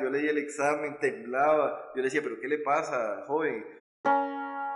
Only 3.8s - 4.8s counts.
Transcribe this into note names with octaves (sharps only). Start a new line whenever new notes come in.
C#4 A#4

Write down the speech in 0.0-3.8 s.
yo leía el examen, temblaba, yo le decía, pero ¿qué le pasa, joven?